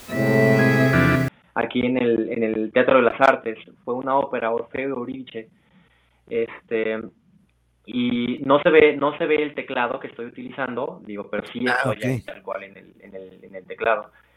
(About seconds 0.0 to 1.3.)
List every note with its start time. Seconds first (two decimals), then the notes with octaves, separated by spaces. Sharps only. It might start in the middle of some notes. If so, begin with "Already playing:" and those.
0.12 A2 C3 G#3 A3 E5
0.59 G#4
0.93 E2 F3 D4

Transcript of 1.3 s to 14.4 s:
aquí en el, en el Teatro de las Artes. Fue una ópera, Orfeo Euridice. Este, y no se ve no se ve el teclado que estoy utilizando, digo, pero sí ah, estoy tal cual en el, en el, en el teclado.